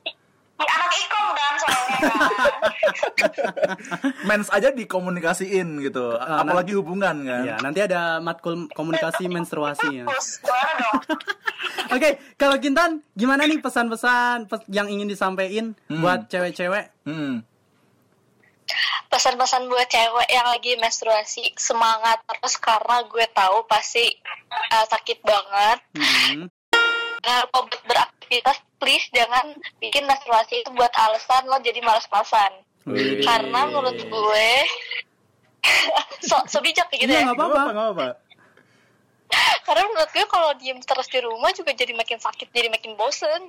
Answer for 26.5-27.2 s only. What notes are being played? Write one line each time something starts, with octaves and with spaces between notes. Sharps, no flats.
A#4